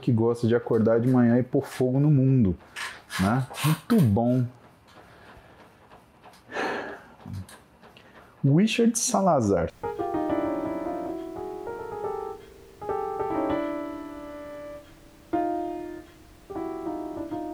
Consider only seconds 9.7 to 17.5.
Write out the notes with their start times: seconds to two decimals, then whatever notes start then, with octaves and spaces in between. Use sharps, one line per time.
9.83 G#4 A#4
9.99 F4 G4
10.14 D#4 F4
10.29 D4 E4
10.44 C#4 D#4
10.65 D4 E4
10.85 D#4 F4
11.06 E4 F#4
11.36 F#4 G#4
11.67 A#4
11.79 A4
11.92 G#4
12.04 G4 A4
12.81 G#4
12.89 G4 A4
13.19 G4 A4
13.30 E4
13.35 C#4 D#4
13.50 D4 E4
15.33 D#4 F4
16.50 G4
16.55 E4 F#4
16.86 D#4 F4
17.16 D4 E4
17.31 D#4 F4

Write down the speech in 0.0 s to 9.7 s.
que gosta de acordar de manhã e pôr fogo no mundo. Né? Muito bom. Richard Salazar,